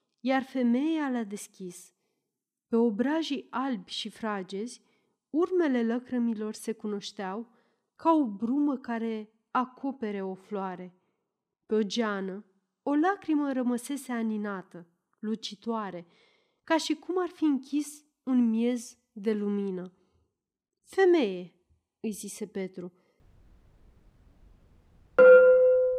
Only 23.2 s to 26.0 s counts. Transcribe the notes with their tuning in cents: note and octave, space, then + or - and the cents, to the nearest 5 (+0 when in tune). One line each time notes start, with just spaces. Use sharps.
C5 -45